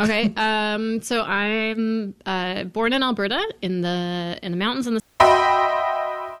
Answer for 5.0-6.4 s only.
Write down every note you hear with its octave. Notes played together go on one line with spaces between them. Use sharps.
F#4 D#5 E5 G5 B5 C6